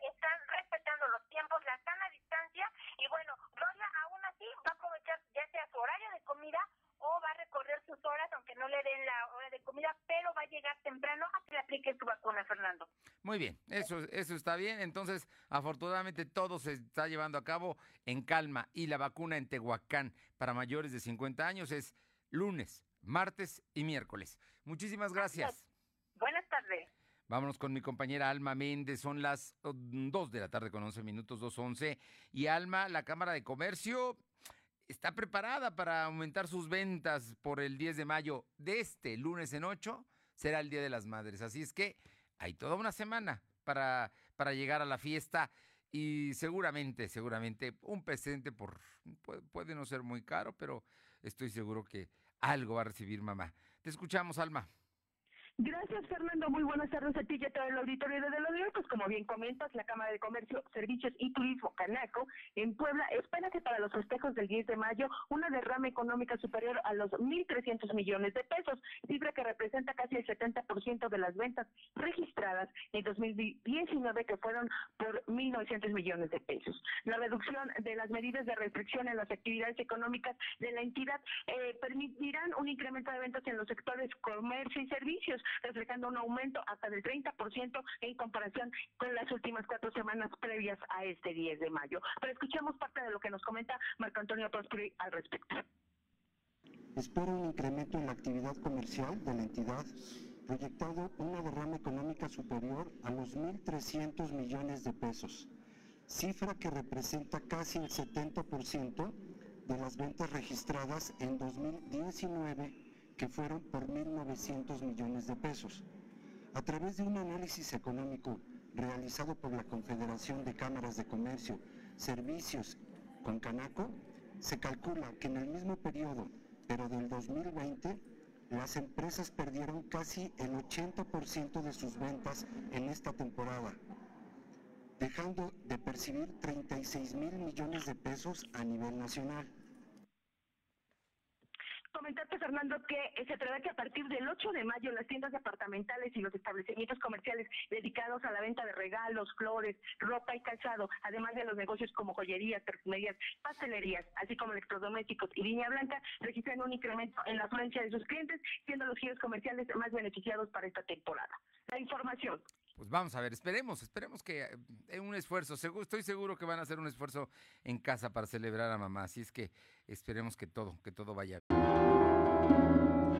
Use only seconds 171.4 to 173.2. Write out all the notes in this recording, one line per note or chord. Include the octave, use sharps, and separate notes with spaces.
E2 F4
G4
F4
E2 F4
E4
E2 E4
E4
C#4
E2
C#4
F3